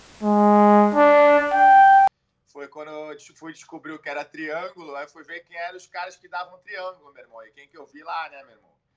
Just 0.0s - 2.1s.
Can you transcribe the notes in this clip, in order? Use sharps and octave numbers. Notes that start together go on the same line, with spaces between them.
G#3
D4
G5